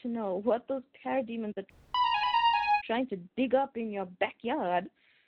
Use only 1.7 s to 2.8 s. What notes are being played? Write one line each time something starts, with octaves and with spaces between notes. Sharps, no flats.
B5
A#5
G#5
B5
A#5
G#5